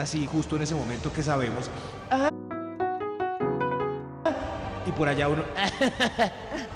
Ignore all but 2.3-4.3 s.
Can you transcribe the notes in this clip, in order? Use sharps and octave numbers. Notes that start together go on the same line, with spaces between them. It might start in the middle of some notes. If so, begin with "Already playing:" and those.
Already playing: G#2 F#3 B3
E4
F#4
G#4
F#4
E2 C#3 F#3 B3 G#4
B4
B4
G#4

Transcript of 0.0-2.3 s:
así, justo en ese momento que sabemos.